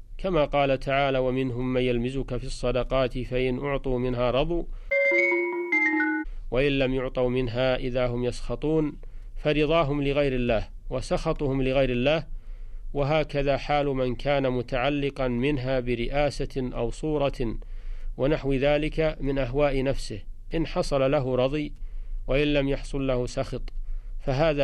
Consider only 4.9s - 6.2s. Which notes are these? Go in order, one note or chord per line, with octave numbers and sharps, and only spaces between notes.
C#5 C7
C7
F4
C#7
F4
F4
D#4 C7
A#6
D#4
F#6